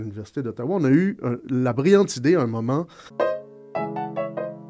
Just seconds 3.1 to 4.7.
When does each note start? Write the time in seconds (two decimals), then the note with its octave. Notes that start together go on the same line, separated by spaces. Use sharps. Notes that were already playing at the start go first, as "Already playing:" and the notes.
Already playing: C#3 A3
3.20 C5 D#5
3.75 C#3 E3 G#3 E5 G#5
3.96 F#5 A5
4.16 C#5 E5
4.37 C5 D#5